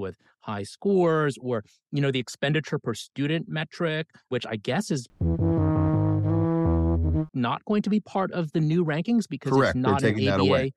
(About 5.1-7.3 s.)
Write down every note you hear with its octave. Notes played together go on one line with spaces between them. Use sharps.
E2 E3
F#2 E3
F#2 D#3
F#2
G#2
D#3
E3
E2
D#3
D#3